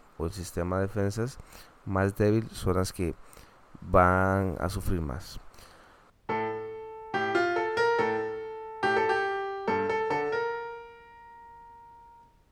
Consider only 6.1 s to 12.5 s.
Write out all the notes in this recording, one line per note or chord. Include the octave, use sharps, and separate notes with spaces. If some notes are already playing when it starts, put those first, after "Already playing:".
A2 A4
A2 G4
F4
A4
A#4
A2 A4
A2 G4
A4
G4
G2 A4
A4
D3 A4
A#4